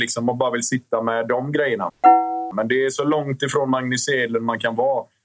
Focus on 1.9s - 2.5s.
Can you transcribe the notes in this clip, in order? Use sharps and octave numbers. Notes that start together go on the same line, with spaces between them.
E4 B4 F#5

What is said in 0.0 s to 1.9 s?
liksom och bara vill sitta med de grejerna.